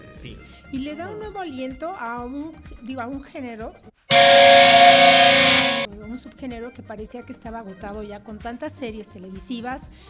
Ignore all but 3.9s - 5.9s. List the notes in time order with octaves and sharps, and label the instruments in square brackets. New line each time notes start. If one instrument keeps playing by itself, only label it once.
[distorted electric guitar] A#3 C4 [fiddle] C#5 F#5 [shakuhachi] F5